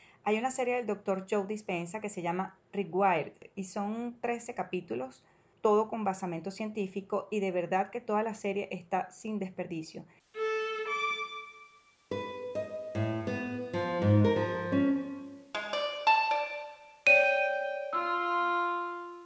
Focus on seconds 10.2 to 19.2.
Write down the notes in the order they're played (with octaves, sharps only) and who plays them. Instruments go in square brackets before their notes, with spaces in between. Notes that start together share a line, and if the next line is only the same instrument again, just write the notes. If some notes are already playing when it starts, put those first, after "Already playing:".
[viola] A4
D6
[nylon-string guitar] B4
D#5
A2
B3
F3
G#2
A#4
F3
C#4
[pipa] G#3
D5
A5
D5
[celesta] C#5 D5 [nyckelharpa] G5 [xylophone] D#7
[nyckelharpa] F4 [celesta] E6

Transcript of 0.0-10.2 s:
hay una serie del Dr. Joe Dispensa que se llama Required y son 13 capítulos, todo con basamento científico y de verdad que toda la serie está sin desperdicio.